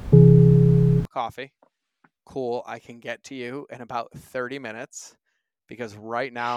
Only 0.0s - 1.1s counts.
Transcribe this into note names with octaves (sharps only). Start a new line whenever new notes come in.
C3 E3 G#4